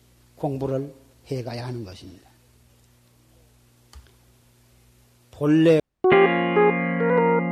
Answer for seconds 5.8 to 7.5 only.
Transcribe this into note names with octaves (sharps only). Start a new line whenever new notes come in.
F#4
F3 A#3 C#4 F4 G4
G#4
A#4
B4
A#4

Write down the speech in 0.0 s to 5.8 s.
공부를 해가야 하는 것입니다. 본래